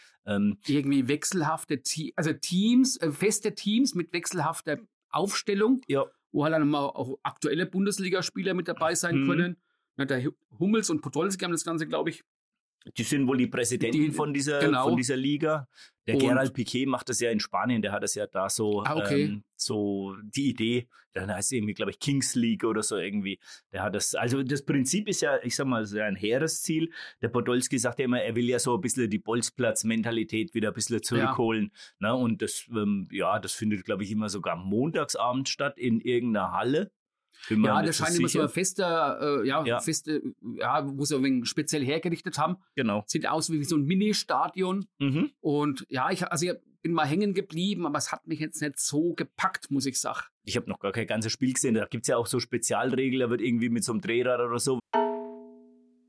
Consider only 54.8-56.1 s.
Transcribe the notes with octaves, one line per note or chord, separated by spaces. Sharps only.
B3 G#4 A4 E5 A5 A#5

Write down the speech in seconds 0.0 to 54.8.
Ähm, irgendwie wechselhafte, Te also Teams, äh, feste Teams mit wechselhafter Aufstellung. Ja wo halt dann mal auch aktuelle Bundesligaspieler mit dabei sein mhm. können. Ja, der Hummels und Podolski haben das Ganze, glaube ich, die sind wohl die Präsidenten die, von dieser genau. von dieser Liga. Der und, Gerald Piquet macht das ja in Spanien, der hat das ja da so ah, okay. ähm, so die Idee, dann heißt es irgendwie glaube ich Kings League oder so irgendwie. Der hat das also das Prinzip ist ja, ich sag mal, so ein hehres Ziel. Der Podolski sagt ja immer, er will ja so ein bisschen die Bolzplatz Mentalität wieder ein bisschen zurückholen, ja. ne? Und das ähm, ja, das findet glaube ich immer sogar montagsabend statt in irgendeiner Halle ja, das scheint immer so ein fester, äh, ja, ja, feste, ja, wo sie ein wenig speziell hergerichtet haben. Genau. Sieht aus wie so ein Mini-Stadion. Mhm. Und ja, ich, also bin mal hängen geblieben, aber es hat mich jetzt nicht so gepackt, muss ich sagen. Ich habe noch gar kein ganzes Spiel gesehen. Da gibt's ja auch so Spezialregeln, da wird irgendwie mit so einem Drehrad oder so,